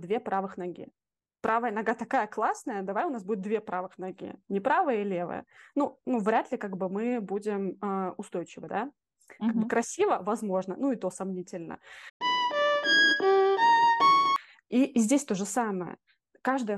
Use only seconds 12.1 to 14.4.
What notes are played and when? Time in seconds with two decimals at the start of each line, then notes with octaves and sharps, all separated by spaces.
12.22 B5
12.54 D5
12.86 G#6
13.23 G4
13.59 A#5
14.00 C#6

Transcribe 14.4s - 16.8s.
И, и здесь то же самое каждая